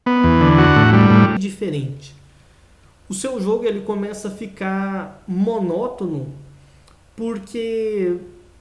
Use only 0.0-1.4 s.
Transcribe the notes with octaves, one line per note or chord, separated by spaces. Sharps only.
B3
E2
D3
F#4
A2
G3
A2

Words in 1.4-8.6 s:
diferente. O seu jogo ele começa a ficar monótono porque